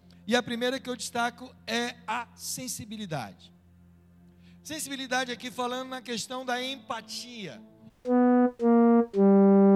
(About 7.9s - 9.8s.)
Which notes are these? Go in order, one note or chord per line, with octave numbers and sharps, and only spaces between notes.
B3
A#3
G3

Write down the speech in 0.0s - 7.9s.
E a primeira que eu destaco é a sensibilidade. Sensibilidade aqui falando na questão da empatia,